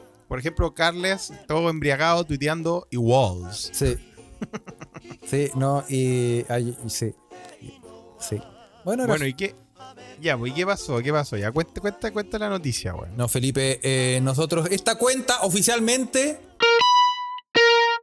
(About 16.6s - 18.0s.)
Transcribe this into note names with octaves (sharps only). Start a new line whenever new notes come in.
A#4
B5
A#4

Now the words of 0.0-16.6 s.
Por ejemplo, Carles, todo embriagado, tuiteando y walls. sí. Sí, no, y. ay, sí. Sí. Bueno, Bueno, ¿y qué? Ya, pues, ¿y qué pasó? ¿Qué pasó? Ya, cuenta, cuenta, cuenta la noticia, weón. No, Felipe, eh, nosotros, esta cuenta oficialmente,